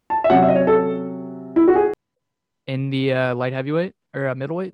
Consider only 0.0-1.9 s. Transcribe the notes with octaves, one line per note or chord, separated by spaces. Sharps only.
A5
E5
C3 F#3 C#4 F#5
E5
D#5
C#5
A4
E4
F#4
G#4